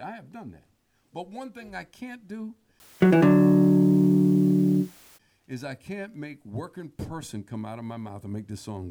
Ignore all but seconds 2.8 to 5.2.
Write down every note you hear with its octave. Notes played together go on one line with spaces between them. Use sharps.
F#3
E3
D3 F#3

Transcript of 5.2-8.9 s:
is I can't make working person come out of my mouth and make this song